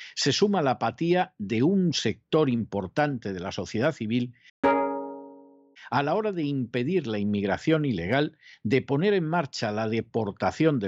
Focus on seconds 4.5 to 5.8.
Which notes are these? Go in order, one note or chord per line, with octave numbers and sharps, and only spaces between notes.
C#4 G#4 A#4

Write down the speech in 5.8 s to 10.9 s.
a la hora de impedir la inmigración ilegal, de poner en marcha la deportación de